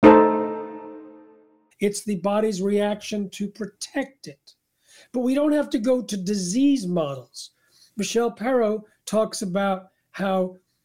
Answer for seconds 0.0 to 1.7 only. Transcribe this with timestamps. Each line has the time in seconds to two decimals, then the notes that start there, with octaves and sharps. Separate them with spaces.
0.03 A3 D#4 A4 C5 A5